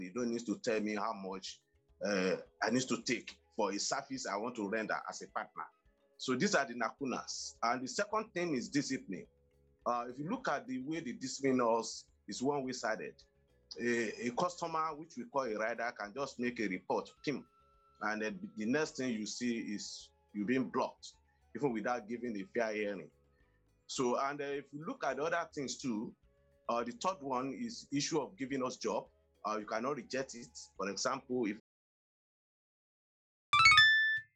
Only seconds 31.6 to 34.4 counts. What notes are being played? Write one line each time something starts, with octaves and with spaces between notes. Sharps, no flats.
D6
E6
C#7
D#6
A6